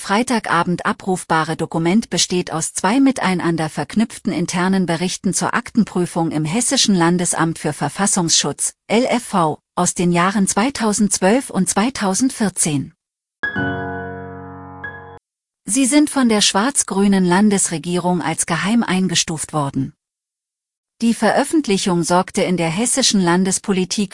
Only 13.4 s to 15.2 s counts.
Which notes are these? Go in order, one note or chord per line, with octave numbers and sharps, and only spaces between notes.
G#6
F#2 C#3 F#6
G#6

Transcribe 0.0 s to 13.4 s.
Freitagabend abrufbare Dokument besteht aus zwei miteinander verknüpften internen Berichten zur Aktenprüfung im Hessischen Landesamt für Verfassungsschutz, LFV, aus den Jahren 2012 und 2014.